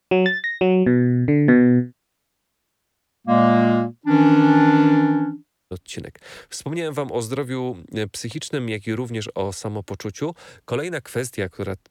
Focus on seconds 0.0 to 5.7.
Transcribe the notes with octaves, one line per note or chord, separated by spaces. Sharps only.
F#3
A6
A#6
F#3
B2
D3
B2
A#2 G#3 A#3
D#3 E3 C#4 D4